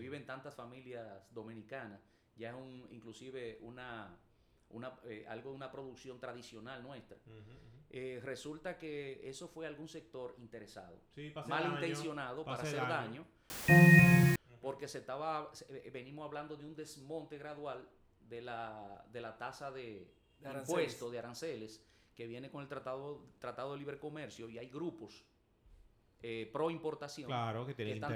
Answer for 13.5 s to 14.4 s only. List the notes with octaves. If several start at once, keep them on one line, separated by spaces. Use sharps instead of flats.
D#3 F3
C#3 F4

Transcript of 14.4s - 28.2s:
porque se estaba, se- venimos hablando de un desmonte gradual de la, de la tasa de, De impuesto de aranceles que viene con el tratado, tratado de libre comercio y hay grupos eh, pro importación Claro, que están intereses.